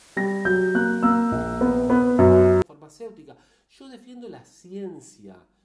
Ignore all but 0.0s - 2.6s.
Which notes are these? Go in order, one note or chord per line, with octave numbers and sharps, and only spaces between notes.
G3 A#6
F#3 G6
A#3 F#6
A#3 E6
A#1
B3
B3
F#2